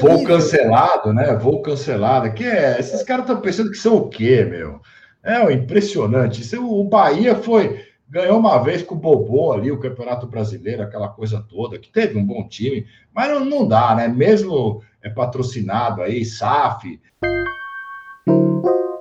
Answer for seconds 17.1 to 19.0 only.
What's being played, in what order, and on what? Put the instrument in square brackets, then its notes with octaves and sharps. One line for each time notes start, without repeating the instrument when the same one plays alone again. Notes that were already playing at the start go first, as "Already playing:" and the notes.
[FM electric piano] G1 F4 D#5 G6 C7
C#6 G6
D3 F#3 E4 A#4 C5
F4 F#4 C5 D#5